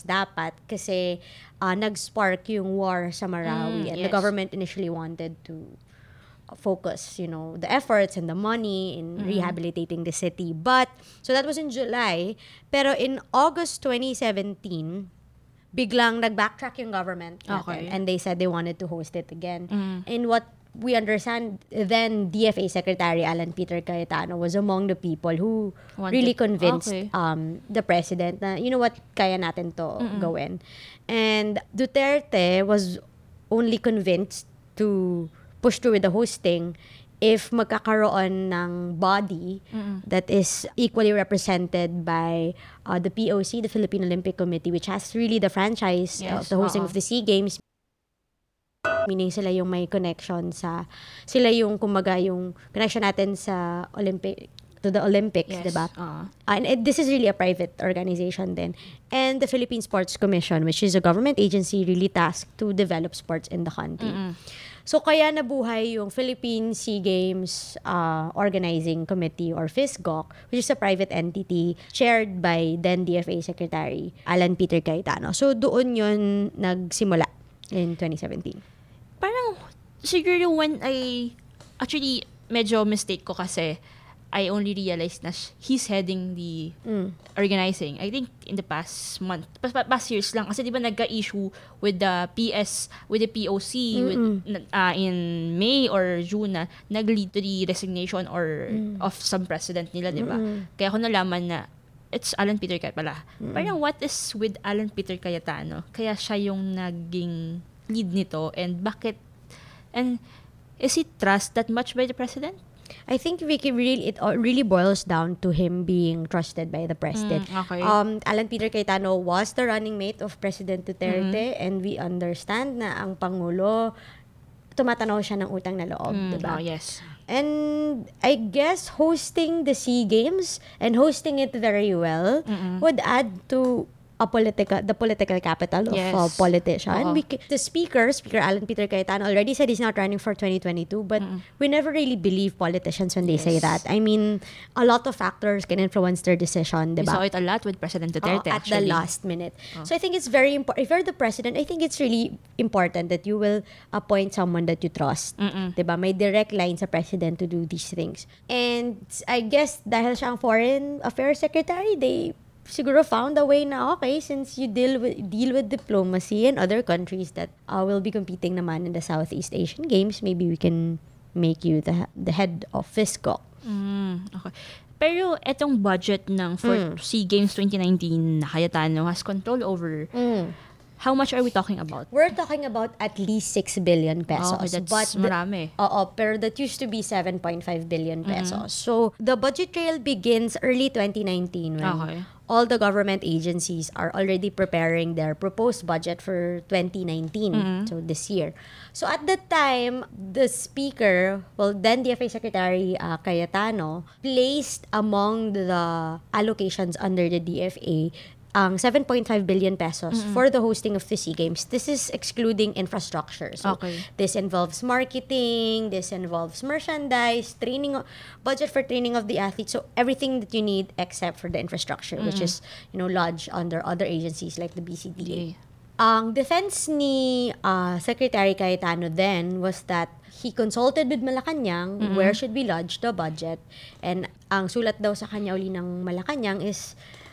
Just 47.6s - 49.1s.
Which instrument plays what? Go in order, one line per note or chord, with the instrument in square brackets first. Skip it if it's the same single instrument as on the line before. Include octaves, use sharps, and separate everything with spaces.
[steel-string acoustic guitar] E5 [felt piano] D#6 F#6 E7